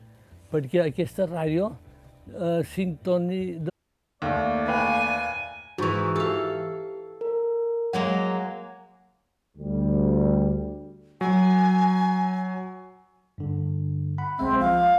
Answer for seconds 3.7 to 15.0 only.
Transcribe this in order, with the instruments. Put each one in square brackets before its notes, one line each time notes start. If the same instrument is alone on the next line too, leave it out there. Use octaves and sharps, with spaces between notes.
[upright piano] D#2 [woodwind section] A3 A#3 D5
[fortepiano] B4 F5 G5 [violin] G#5
[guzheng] G#2 E3 [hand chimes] F#4 C#6
[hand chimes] G4 [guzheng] A4 F5
[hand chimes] A#4
[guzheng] F#3 G#3 A#3 [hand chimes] F#5
[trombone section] D2 G3
[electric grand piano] F#3 [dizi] G#5
[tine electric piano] G2 D3
F#5 B5
[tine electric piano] B1 G#3 E5 [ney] C4
[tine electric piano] F3 [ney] F5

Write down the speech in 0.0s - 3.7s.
perquè aquesta ràdio eh, sintoni,